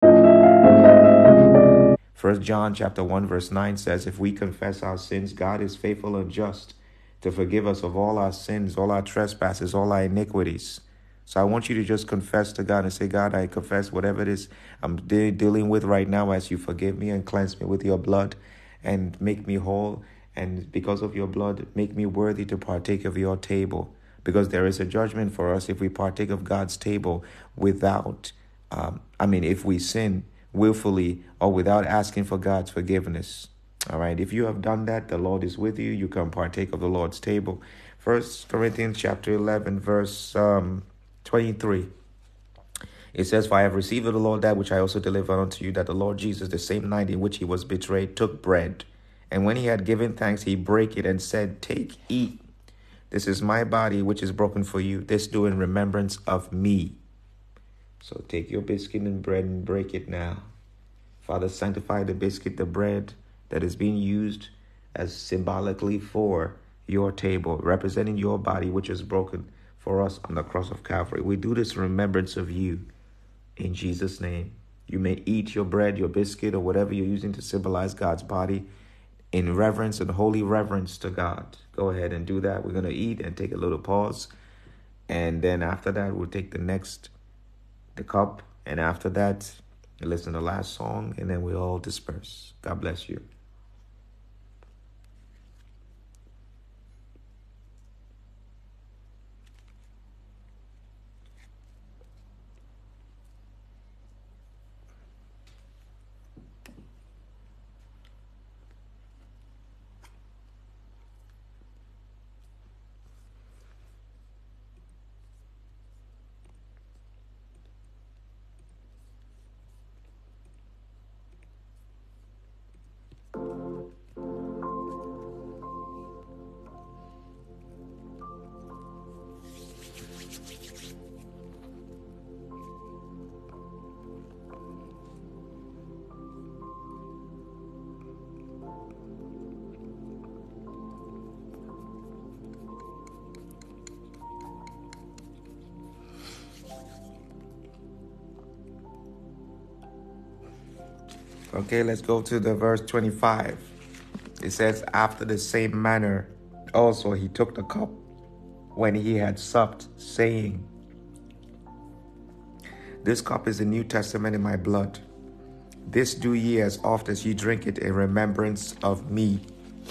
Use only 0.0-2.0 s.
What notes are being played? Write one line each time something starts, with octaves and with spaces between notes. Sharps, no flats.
A2 F3 A3 C#4 D#5
E5
F5
G#2 F3 A3 C4 E5
D#5
E5
C#2 C3 F3 G#3 D#5
D5